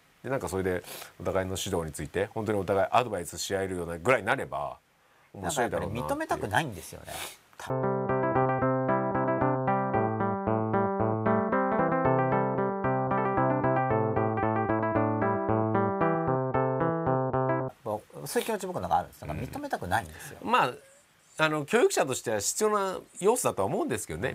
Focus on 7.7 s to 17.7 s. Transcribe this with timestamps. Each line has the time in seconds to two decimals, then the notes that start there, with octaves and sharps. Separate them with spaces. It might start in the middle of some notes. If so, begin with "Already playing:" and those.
Already playing: C3 A4
7.83 G3
8.09 C3 G4
8.23 E4
8.35 C3 G4
8.49 G4
8.62 C3 C4
8.89 G3 E4
9.15 C3 E4
9.28 E4
9.41 C3 D4
9.68 G3 G4
9.94 A2 G4
10.20 G3
10.47 A2
10.74 G3
11.00 A2
11.26 G3 A3
11.52 G3 C4
11.72 A3
11.79 E3 C4
11.92 C4
12.05 C3 A4
12.19 G4
12.32 G3 A4
12.58 G3
12.84 C3 G4
13.11 G3 G4
13.18 A4
13.25 G4
13.37 C3 E4
13.50 D4
13.64 C3 E4
13.76 G4
13.90 A2 A4
14.16 A2 G4
14.37 G4
14.43 A2 A4
14.56 G4
14.69 A2 E4
14.83 E4
14.95 A2 D4
15.22 G3 E4
15.49 A2
15.75 G3
16.01 E3 G4
16.28 C3
16.54 C3 A4
16.80 E3
17.07 C3
17.33 C3
17.49 E4